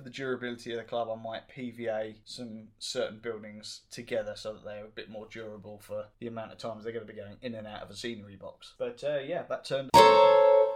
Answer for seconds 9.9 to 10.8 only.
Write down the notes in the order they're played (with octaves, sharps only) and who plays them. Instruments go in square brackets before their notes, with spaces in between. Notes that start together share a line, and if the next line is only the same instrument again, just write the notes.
[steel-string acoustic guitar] A4 C5 C#5 A#5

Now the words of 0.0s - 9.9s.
the durability of the club, I might PVA some certain buildings together so that they're a bit more durable for the amount of times they're going to be going in and out of a scenery box. But uh, yeah, that turned